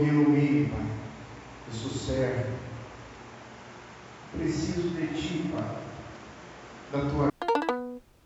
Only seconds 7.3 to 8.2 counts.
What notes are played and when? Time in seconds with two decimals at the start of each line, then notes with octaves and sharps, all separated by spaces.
7.42 F4
7.48 A#4
7.55 D4
7.62 E4
7.69 B3